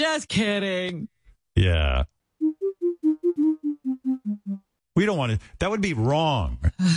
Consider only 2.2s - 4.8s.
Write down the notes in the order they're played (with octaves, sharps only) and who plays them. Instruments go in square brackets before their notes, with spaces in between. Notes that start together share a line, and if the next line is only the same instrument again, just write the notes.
[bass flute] D#4
G4
F4
D#4
F4
D4
D#4
D4
C4
C4
G#3
G3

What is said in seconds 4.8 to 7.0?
we don't want to. That would be wrong.